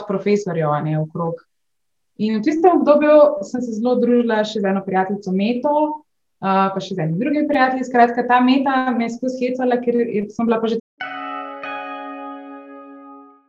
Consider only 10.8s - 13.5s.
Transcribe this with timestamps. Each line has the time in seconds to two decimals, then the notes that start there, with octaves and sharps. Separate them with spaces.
11.01 C#4 G#4 D#5 E5 F#5
11.63 D#5 F#5 G#5